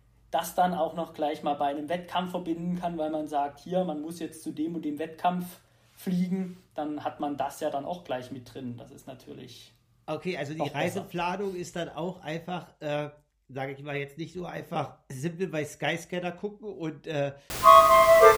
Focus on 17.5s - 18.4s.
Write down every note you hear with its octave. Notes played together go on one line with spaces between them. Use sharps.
E5 C6 C#6 D#6
E5 C6
E5
A4 A#4 C5 D6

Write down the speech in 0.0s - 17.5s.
das dann auch noch gleich mal bei einem Wettkampf verbinden kann, weil man sagt, hier, man muss jetzt zu dem und dem Wettkampf fliegen, dann hat man das ja dann auch gleich mit drin. Das ist natürlich. Okay, also die Reiseplanung ist dann auch einfach, äh, sage ich mal jetzt nicht nur einfach simpel bei Skyscanner gucken und äh,